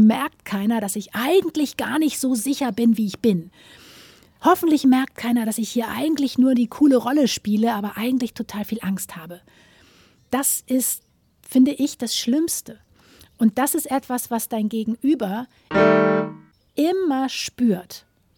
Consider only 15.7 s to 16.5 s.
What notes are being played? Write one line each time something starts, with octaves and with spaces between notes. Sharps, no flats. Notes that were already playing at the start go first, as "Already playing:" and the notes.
D#3 G3 A3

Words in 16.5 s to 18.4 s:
immer spürt.